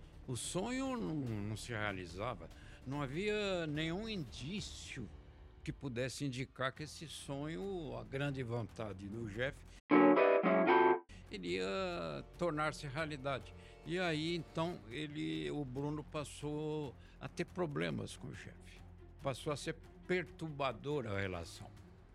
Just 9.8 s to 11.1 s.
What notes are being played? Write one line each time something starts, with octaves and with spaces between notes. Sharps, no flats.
D3 F#3 A#3 C#4
E4 G4 B4 D5 D#5
F#3 G#3 C#4 E4
C3 F4 F#4 A4 G5 B5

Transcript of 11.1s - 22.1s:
iria tornar-se realidade. E aí então ele, o Bruno passou a ter problemas com o Jeff. Passou a ser perturbadora a relação.